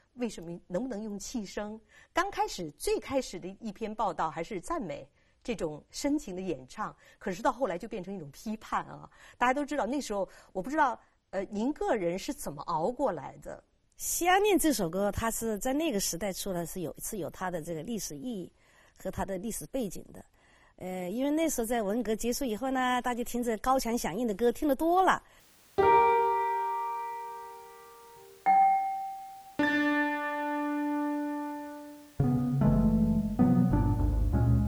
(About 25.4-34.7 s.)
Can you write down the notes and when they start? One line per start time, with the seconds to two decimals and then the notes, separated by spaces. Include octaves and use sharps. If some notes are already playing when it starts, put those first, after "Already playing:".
25.78 G4 A#4
28.46 G5
29.59 D4 A6
32.20 C#3 B3
32.61 F#1 E3 G#3 A3
33.39 C3 F3 F#3 B3
33.70 G1 A#2 D4
33.99 G#1 D2
34.32 C#2 A#2 G#3 C#4